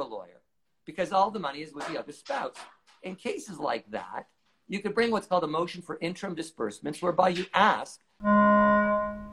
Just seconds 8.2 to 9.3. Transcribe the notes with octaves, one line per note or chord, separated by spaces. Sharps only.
G#3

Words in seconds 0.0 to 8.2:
a lawyer because all the money is with the other spouse. In cases like that, you could bring what's called a motion for interim disbursements, whereby you ask